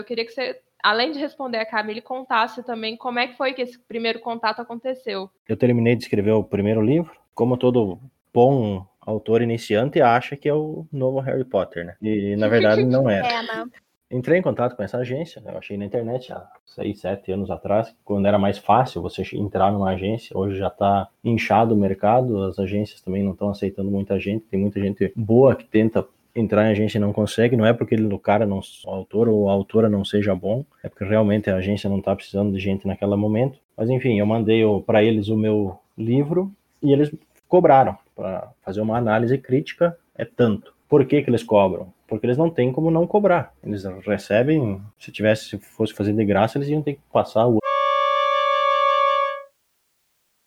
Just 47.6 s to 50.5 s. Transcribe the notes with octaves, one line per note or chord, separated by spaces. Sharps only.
C#5 D5